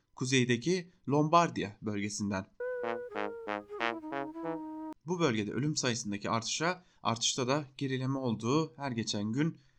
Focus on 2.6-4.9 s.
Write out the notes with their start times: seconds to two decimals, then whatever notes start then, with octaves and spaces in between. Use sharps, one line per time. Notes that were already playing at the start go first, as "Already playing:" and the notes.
Already playing: B4
2.83 A#2
3.10 G#4
3.15 G#2 A#4
3.47 G#2 G#4
3.69 G#4
3.79 A#2 E4
3.90 E4
4.01 D#4
4.11 C#3 E4
4.22 D#4
4.33 E4
4.44 E3 D#4